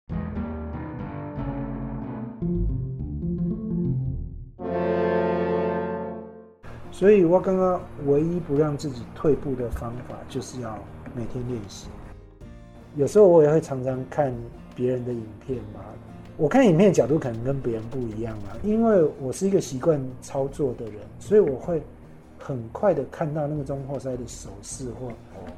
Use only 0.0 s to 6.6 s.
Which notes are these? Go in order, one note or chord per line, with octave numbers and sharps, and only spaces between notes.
B1 E2 E3 G#3
D#2 G3 A#3
B2 D#3
G2 D3
F#1 C3 A3 C#4
B2 A3 B3
F3
G#1
C3
D2
F3
F3
A3
F3
C3
D#1
F2 C#3 F3 F#3 A3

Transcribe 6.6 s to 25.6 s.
所以我刚刚唯一不让自己退步的方法，就是要每天练习。有时候我也会常常看别人的影片嘛，我看影片的角度可能跟别人不一样啊，因为我是一个习惯操作的人，所以我会很快的看到那个中火塞的手势，或